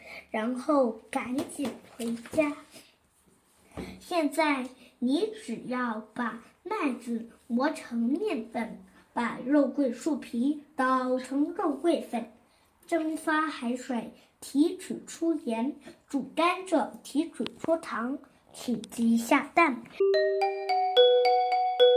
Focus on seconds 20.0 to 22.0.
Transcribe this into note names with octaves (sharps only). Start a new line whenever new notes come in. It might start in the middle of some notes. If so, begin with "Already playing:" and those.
Already playing: G4
D#5
G5
F#5
B4
F#5
F#5
B4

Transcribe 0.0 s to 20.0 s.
然后赶紧回家。现在你只要把麦子磨成面粉，把肉桂树皮捣成肉桂粉，蒸发海水，提取出盐，煮甘蔗，提取出糖，请鸡下蛋，